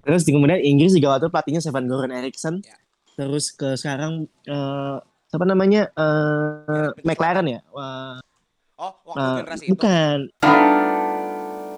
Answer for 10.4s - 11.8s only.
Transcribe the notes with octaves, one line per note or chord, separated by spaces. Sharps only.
G3 A3 B3 D4 D#4 F4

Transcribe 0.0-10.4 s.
Terus kemudian Inggris juga waktu pelatihnya Sven Goran Eriksson. Ya. Terus ke sekarang eh apa namanya? eh McLaren ya? Wah, Oh, waktu eh, generasi itu. bukan.